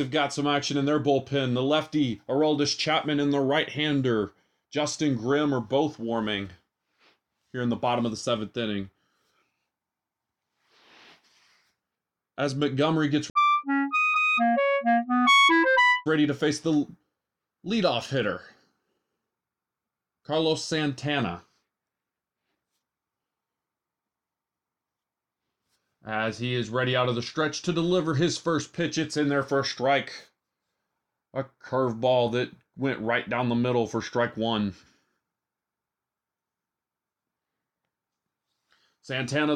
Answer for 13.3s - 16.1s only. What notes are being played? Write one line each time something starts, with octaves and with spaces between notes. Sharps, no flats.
D6
C#4
D#6
D#6
A#3
C#5
A#3
B3
C#6
E4
C5
B5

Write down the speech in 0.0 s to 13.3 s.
have got some action in their bullpen, the lefty Aroldis Chapman and the right hander Justin Grimm are both warming here in the bottom of the seventh inning. As Montgomery gets